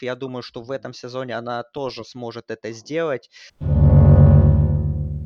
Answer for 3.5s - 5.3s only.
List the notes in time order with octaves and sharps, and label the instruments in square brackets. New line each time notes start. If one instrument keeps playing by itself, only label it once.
[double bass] F#1 D2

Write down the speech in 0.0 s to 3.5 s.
Я думаю, что в этом сезоне она тоже сможет это сделать.